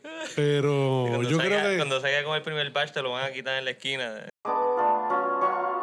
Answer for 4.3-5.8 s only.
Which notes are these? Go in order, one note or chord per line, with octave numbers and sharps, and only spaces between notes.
G#3 B3 D4 D6
A3 D4 F4
F#3 C#4 F4
F#3 C#4 F4 C#6